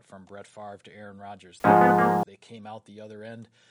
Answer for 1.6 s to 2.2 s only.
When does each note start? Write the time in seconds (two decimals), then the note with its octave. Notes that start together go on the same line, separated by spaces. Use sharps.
1.64 G#2 F3 G#3 C#4
1.81 B3
1.99 A#3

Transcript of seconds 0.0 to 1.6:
from Brett Favre to Aaron Rodgers.